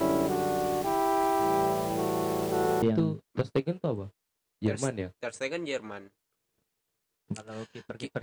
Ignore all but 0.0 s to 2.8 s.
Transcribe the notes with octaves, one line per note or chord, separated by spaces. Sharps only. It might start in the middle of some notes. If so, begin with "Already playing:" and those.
Already playing: F#2 D3 G3 C#4 E4
D4 F#4
E4 G4
A2 E3 G3
F#4 A4
F#4 A4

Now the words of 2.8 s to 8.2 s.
itu yang- Ter Stegen tuh apa? Jerman ya? Ter Stegen Jerman. Kalau kiper kiper